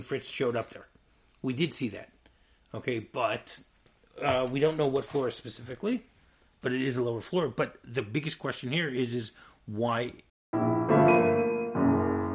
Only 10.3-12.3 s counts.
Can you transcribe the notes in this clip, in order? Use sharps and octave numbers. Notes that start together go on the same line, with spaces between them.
A#1 E4 E5
G1 F3 A3 F4 E5 B5
A#3 D#7
F#1 F#2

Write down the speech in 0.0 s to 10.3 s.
Fritz showed up there. We did see that. Okay, but uh, we don't know what floor specifically, but it is a lower floor. But the biggest question here is is why,